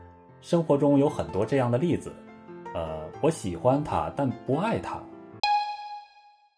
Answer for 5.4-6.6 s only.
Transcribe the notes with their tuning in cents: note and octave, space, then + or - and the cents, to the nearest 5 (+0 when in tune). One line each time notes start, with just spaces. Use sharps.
G#5 +0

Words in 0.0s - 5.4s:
生活中有很多这样的例子。呃，我喜欢他，但不爱他；